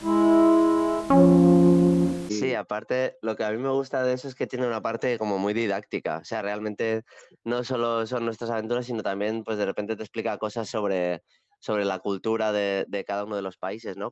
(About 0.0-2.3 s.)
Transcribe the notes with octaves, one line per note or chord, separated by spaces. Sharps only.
G#3 E4
D#2 F3 C#4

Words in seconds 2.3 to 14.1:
Sí, aparte, lo que a mí me gusta de eso es que tiene una parte como muy didáctica. O sea, realmente no solo son nuestras aventuras, sino también, pues de repente te explica cosas sobre sobre la cultura de, cada uno de los países, ¿no?